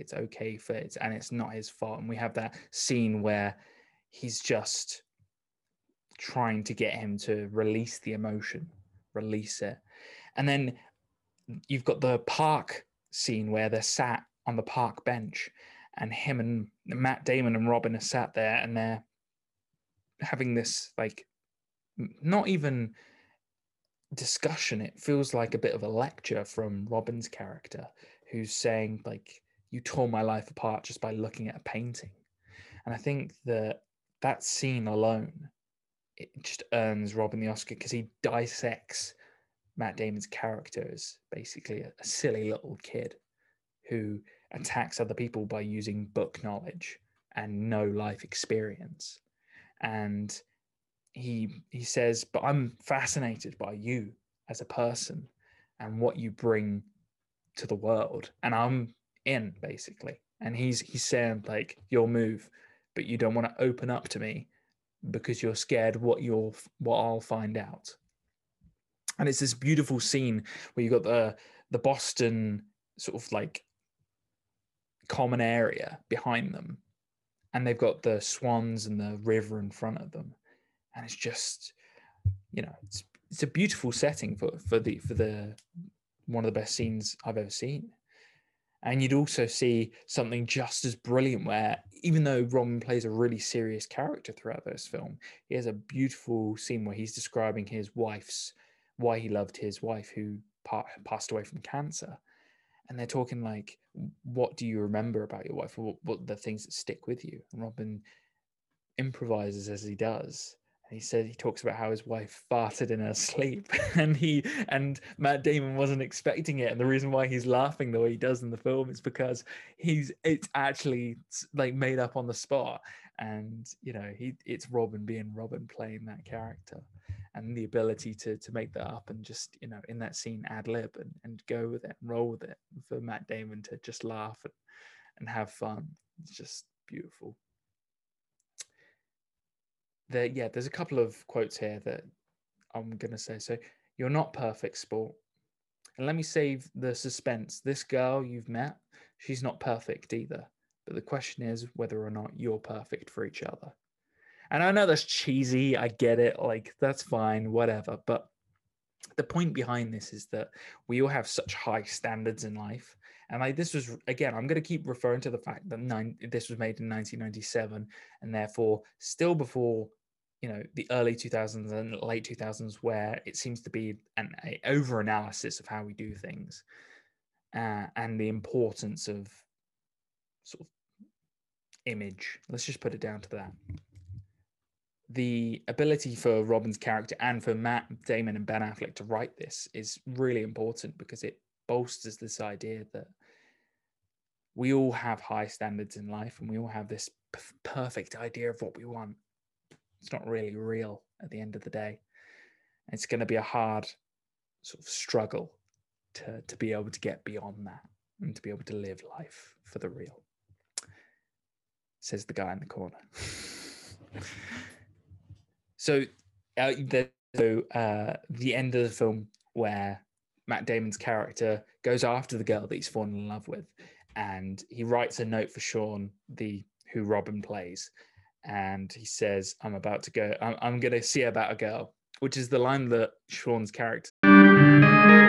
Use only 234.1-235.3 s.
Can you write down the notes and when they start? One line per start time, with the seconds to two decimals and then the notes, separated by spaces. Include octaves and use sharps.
234.23 G3 D4
234.44 G4
234.57 D3
234.82 G#3 D#5
235.09 G#4 A#4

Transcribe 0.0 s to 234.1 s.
It's okay for it and it's not his fault. And we have that scene where he's just trying to get him to release the emotion release it. And then you've got the park scene where they're sat on the park bench and him and matt damon and robin are sat there and they're having this like not even discussion. It feels like a bit of a lecture from robin's character who's saying like you tore my life apart just by looking at a painting. And i think that that scene alone it just earns robin the oscar because he dissects matt damon's character as basically a, a silly little kid who attacks other people by using book knowledge and no life experience. And he he says but i'm fascinated by you as a person and what you bring to the world and i'm in basically. And he's he's saying like your move but you don't want to open up to me because you're scared what you'll what i'll find out. And it's this beautiful scene where you've got the the boston sort of like common area behind them and they've got the swans and the river in front of them. And it's just you know it's it's a beautiful setting for for the for the one of the best scenes I've ever seen. And you'd also see something just as brilliant where, even though Robin plays a really serious character throughout this film, he has a beautiful scene where he's describing his wife's, why he loved his wife who passed away from cancer. And they're talking like, what do you remember about your wife? What, what the things that stick with you? And Robin improvises as he does he said he talks about how his wife farted in her sleep and he and matt damon wasn't expecting it. And the reason why he's laughing the way he does in the film is because he's it's actually like made up on the spot. And you know he it's robin being robin playing that character and the ability to to make that up and just you know in that scene ad lib and, and go with it and roll with it for matt damon to just laugh and, and have fun. It's just beautiful yeah, there's a couple of quotes here that I'm gonna say. So you're not perfect, sport. And let me save the suspense. This girl you've met, she's not perfect either. But the question is whether or not you're perfect for each other. And I know that's cheesy. I get it. Like, that's fine, whatever. But the point behind this is that we all have such high standards in life. And like this was again, I'm going to keep referring to the fact that nine, this was made in 1997, and therefore still before you know the early 2000s and late 2000s, where it seems to be an over analysis of how we do things, uh, and the importance of sort of image. Let's just put it down to that the ability for Robin's character and for Matt Damon and Ben Affleck to write this is really important because it bolsters this idea that we all have high standards in life and we all have this perfect idea of what we want. It's not really real at the end of the day. It's going to be a hard sort of struggle to, to be able to get beyond that and to be able to live life for the real, says the guy in the corner. So, uh, the, uh, the end of the film where Matt Damon's character goes after the girl that he's fallen in love with, and he writes a note for Sean, the who Robin plays, and he says, "I'm about to go. I'm, I'm going to see about a girl," which is the line that Sean's character